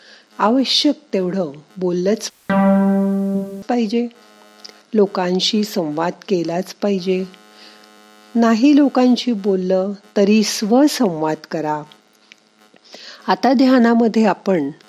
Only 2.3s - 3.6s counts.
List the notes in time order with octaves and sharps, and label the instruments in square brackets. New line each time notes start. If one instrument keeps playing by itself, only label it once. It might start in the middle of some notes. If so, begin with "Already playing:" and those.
[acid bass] G3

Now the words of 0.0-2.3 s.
आवश्यक तेवढं बोललंच